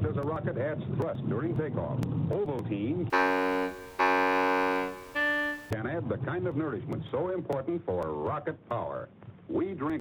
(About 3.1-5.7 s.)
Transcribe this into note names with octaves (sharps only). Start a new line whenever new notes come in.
F#2
F#2
D4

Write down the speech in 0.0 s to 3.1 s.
as a rocket adds thrust during takeoff, Ovaltine